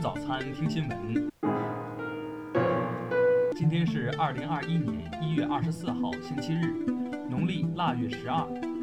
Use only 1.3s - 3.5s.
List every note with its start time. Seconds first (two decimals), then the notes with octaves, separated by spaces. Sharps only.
1.43 A#1 G#2 D#3 G#4
1.99 A#4
2.55 B1 A#2 F3 C#5
3.11 B4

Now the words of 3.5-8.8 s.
今天是二零二一年一月二十四号，星期日，农历腊月十二。